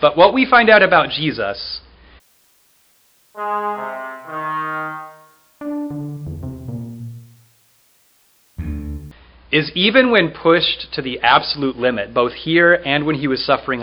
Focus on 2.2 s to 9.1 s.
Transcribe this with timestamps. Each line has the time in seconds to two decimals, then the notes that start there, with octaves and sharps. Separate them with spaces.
3.36 G#3
3.75 C3
4.27 D#3
5.61 D4
5.91 D3
6.27 E2
6.43 C3
6.68 A#2
8.58 D2